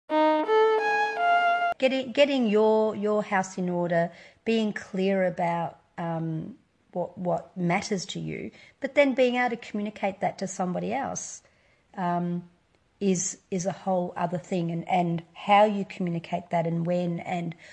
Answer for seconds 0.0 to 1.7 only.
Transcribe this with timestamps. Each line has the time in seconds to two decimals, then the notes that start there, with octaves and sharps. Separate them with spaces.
0.11 D#4
0.47 A4
0.82 G#5
1.20 F5